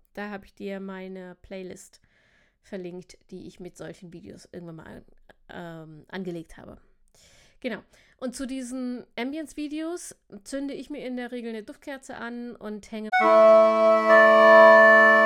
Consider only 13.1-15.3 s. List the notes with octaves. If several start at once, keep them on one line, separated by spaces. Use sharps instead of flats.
F#5
A3 E4 E5
D5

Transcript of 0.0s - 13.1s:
Da habe ich dir meine Playlist verlinkt, die ich mit solchen Videos irgendwann mal ähm, angelegt habe. Genau. Und zu diesen Ambience-Videos zünde ich mir in der Regel eine Duftkerze an und hänge